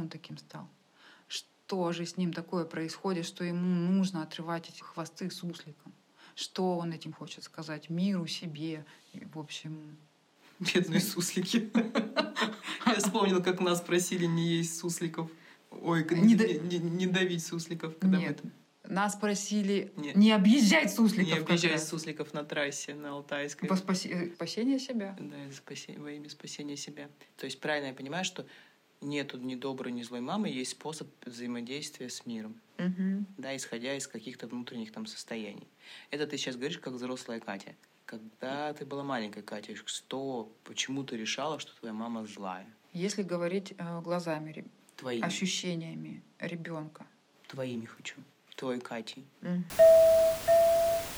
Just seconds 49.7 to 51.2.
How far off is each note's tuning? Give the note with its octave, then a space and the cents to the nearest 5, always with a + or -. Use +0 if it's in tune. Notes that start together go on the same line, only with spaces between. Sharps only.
E5 -20
E5 +25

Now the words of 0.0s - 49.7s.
он таким стал? Что же с ним такое происходит, что ему нужно отрывать эти хвосты сусликом? Что он этим хочет сказать миру, себе? И, в общем, Бедные суслики. Я вспомнил, как нас просили не есть сусликов. Ой, Не не, да- не- не давить сусликов, когда нет. мы Нас просили Не- не, объезжать сусликов. не объезжать сусликов на трассе, на Алтайской. Во спаси- спасение себя. Да, из спасе- во имя спасения себя. То есть правильно я понимаю, что нету ни доброй, ни злой мамы, есть способ взаимодействия с миром, да, исходя из каких-то внутренних там состояний. Это ты сейчас говоришь как взрослая Катя. Когда ты была маленькой Катя, что, почему ты решала, что твоя мама злая? Если говорить э, глазами, Твоими. ощущениями ребенка. Твоими хочу. Твой Катей.